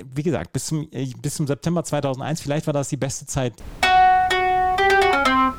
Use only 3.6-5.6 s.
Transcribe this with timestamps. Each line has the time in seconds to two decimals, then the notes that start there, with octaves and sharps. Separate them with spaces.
3.83 F#4
4.31 F#4
4.78 G4
4.90 G4
5.02 F#4
5.13 C#4
5.25 C4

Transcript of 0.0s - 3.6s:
Wie gesagt, bis zum, äh, bis zum September 2001, vielleicht war das die beste Zeit,